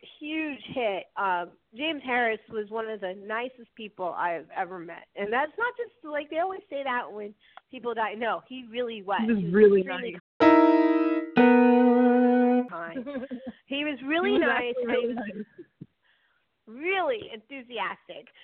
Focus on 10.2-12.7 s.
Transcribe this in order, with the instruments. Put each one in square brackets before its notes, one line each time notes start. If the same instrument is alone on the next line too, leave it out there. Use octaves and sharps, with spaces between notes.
[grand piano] D#4 E4 A#4
[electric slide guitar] B3 [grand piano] A#4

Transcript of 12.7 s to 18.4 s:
kind. He was really He was nice. really nice. really enthusiastic